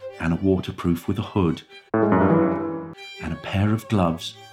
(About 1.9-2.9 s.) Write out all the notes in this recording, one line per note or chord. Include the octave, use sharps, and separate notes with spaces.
A2
G#3
F#2
G2
E3